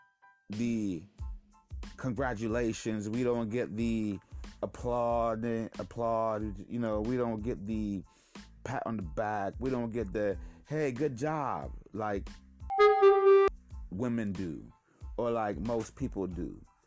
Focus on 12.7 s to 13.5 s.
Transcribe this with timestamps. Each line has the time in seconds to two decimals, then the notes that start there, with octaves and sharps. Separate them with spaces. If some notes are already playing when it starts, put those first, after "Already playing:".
Already playing: G5
12.79 G#4
13.02 G4
13.24 G4